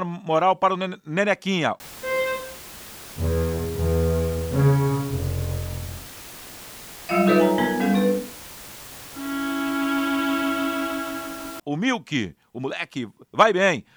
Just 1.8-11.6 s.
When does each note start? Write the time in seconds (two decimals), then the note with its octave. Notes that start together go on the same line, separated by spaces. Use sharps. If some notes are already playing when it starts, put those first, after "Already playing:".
2.03 C5
3.17 E2
3.73 E2
4.50 C#3
5.10 F1
7.09 F#3 G3 F4 D#5 F5
7.26 D#4 F4 A4 B4 C#5 E5
7.40 G#5 A#5
7.58 B3 A#4 G#5 B5
7.80 G3 C#4 A4 F5
7.94 D4 B4
9.16 C#4 E4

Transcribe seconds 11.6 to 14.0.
o Milk, o moleque, vai bem.